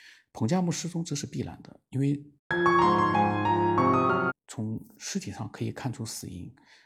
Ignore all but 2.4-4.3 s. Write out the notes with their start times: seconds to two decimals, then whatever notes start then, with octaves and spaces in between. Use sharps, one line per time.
2.51 F3 G#6
2.66 C#6
2.79 A#5
2.82 G#2 C6
2.98 C6
3.14 G#2 G#5
3.45 F3 A#5
3.78 C3 C#6
3.93 D#6
4.09 F#3 F6